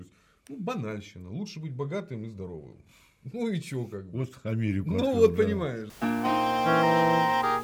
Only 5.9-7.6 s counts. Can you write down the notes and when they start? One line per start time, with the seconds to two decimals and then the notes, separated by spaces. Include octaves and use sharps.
6.01 A#2 D4
6.25 D#4 C5 D#5 G5
6.66 E3 C#4
6.83 A#5
7.43 G4 G#4 A#4